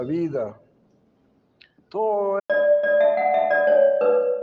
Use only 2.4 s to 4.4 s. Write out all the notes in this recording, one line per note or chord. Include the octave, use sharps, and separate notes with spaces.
D5
D5
E5
F#5
E5
D5
C#5
B4